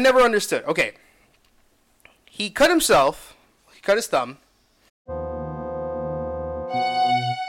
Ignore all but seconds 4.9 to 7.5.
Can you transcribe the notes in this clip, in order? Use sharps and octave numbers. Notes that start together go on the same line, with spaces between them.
D#2 F3 B3 C5
B2 F#5